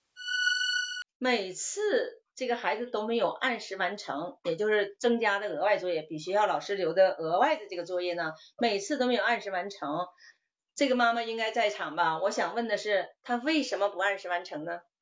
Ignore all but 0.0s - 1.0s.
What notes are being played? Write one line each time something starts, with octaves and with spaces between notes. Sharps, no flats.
F#6